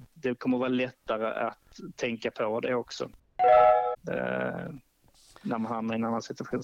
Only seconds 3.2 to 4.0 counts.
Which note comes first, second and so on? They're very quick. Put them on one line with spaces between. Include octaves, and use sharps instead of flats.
F#5 B4 D#5 E6 G#5